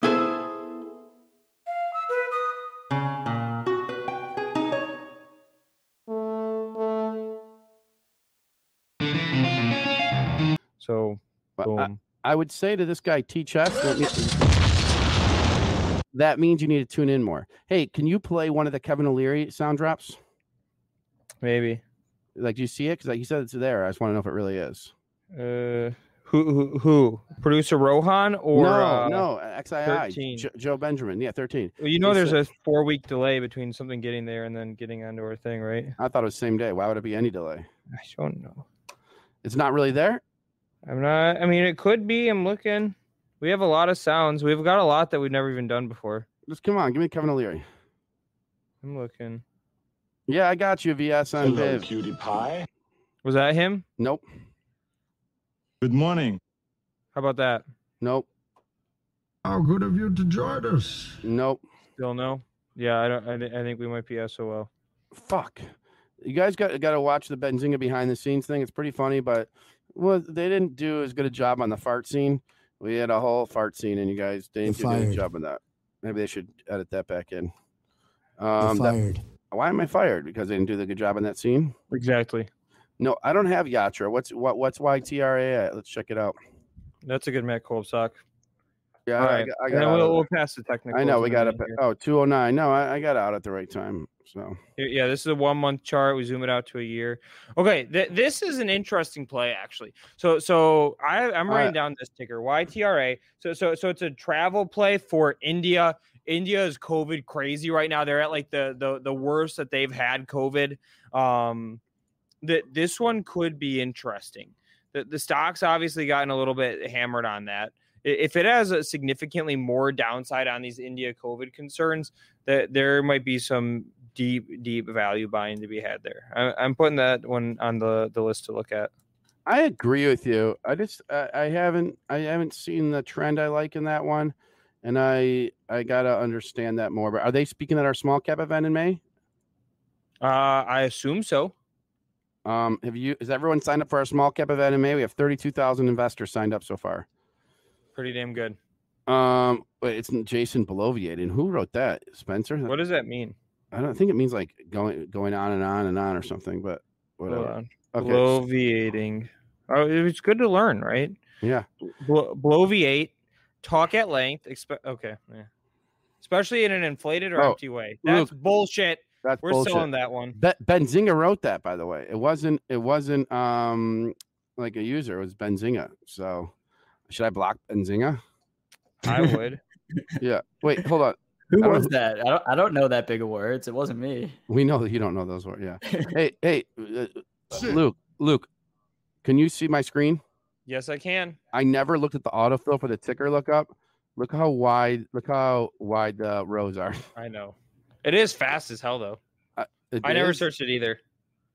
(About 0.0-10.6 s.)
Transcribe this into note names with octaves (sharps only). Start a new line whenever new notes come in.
B3 E4 G#4 A4 C5
F5
E6
B4
D#6
C#3
A#2
F#4
B4
G5
G#4
D#4
C#5
A3
A3
D3
E3
C3
F4
A#2
C#4
C#4
F5
C2
E2
D#3